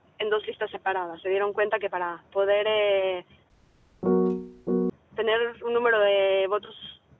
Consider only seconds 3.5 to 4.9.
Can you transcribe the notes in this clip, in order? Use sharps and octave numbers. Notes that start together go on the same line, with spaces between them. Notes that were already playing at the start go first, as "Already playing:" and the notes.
F#3 B3 F#4 A#4
F#3 B3 F#4 A#4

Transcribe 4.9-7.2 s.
tener un número de votos